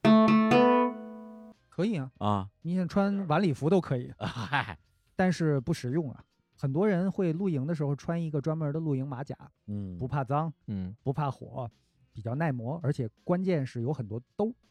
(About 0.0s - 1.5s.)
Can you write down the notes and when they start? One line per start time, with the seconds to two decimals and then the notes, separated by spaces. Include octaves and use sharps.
0.05 A3
0.28 A3
0.51 B3